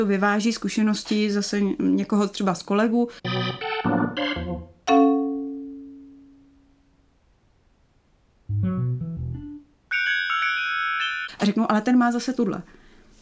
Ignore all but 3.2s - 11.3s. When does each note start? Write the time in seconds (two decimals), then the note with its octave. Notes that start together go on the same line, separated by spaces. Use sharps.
3.25 B2 F#3 G5 B5 D#6 A6
3.61 A4 F#5 G5 A5
3.85 A2 F3 F#3 A#3 B3 D4
4.17 D4 C5 C#5 F5 B5 C6
4.36 E2 F3
4.87 C#4 A4 F5 F#5
8.49 G#2
8.63 F#3
8.77 B2
9.01 E3
9.17 E1
9.35 D4
9.91 F#6 G6 C#7 D7 F7
10.06 G6 G#6 C#7 F#7
10.30 E6 F6 C#7 F7
10.42 F#6 G#6 C#7 D7
10.57 D#7
11.00 A6 E7 G7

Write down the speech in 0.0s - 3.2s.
to vyváží zkušenosti zase někoho třeba z kolegů